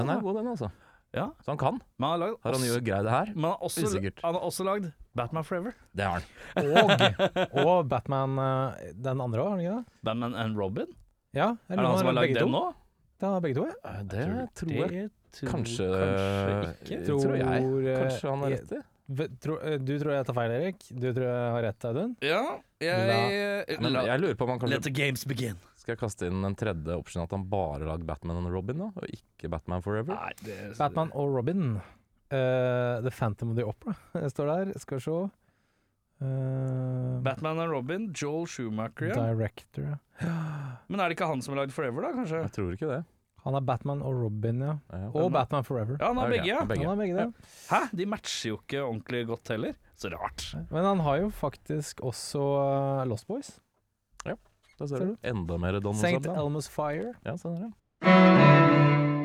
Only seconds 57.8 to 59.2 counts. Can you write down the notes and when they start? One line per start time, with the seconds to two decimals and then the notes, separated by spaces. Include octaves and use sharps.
58.02 E3 F#3
58.35 D3 E3
58.67 D3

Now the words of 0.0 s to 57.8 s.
Den er god, den, altså. Ja. Så han kan. Men han har Har han jo greid det her? men han har også, Usikkert. han har også lagd Batman Forever. Det har han. Og, og Batman eh, den andre òg, har han ikke det? Batman and Robin. Ja, Er det han som har lagd den nå? Den har begge to. ja. Det tror jeg Det tror kanskje kanskje ikke. Tror, tror jeg. Kanskje han har rett i. Eh, Du tror jeg tar feil, Erik. Du tror jeg har rett, Audun. Ja, jeg, Men la, jeg lurer på om han Let the games begin. skal jeg kaste inn en tredje option, at han bare lagde Batman og Robin da? og ikke Batman Forever. Nei, det Batman og Robin. Uh, the Phantom of the Opera står der. Skal vi se. Uh, Batman og Robin, Joel Schumacher, ja. Director. ja. Men er det ikke han som har lagd Forever, da, kanskje? Jeg tror ikke det. Han er Batman og Robin, ja. Ja. Og Batman Forever. Ja, han har begge, ja. begge. Han har begge det. Hæ? De matcher jo ikke ordentlig godt heller. Så rart. Men han har jo faktisk også eh, Lost Boys. Ja, Da ser Ser du. Enda mer Donald St. Elmo's Fire. Ja, sånn er det.